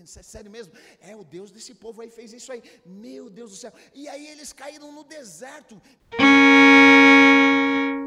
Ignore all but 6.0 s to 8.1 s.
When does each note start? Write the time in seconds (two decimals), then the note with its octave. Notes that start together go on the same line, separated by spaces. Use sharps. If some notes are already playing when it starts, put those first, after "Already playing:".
6.17 C#4 A#4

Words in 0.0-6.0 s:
Isso é sério mesmo? É, o Deus desse povo aí fez isso aí. Meu Deus do céu. E aí eles caíram no deserto